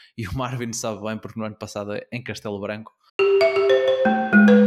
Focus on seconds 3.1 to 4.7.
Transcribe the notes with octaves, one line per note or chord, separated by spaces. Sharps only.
G4
E5
G4
C5
C5
A3
G#3
B4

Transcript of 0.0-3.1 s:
E o Marvin sabe bem, porque no ano passado em Castelo Branco